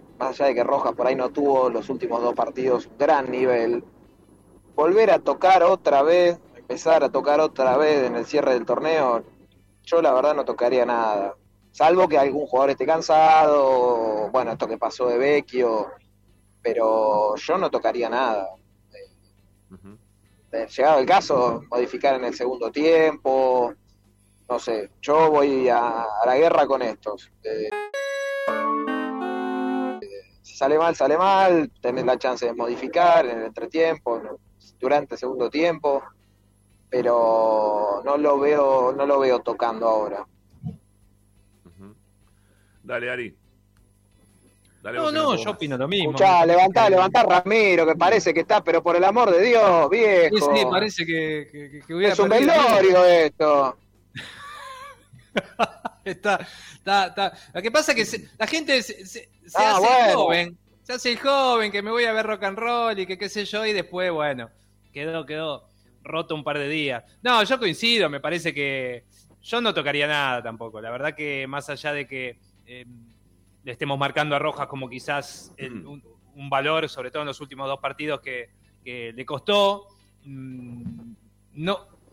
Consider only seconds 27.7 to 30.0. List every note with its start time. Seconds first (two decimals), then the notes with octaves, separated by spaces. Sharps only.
27.72 G#4
27.94 C#5 B6
28.47 A3 D4 D5 C#6
28.87 C4 D#4
29.21 F#4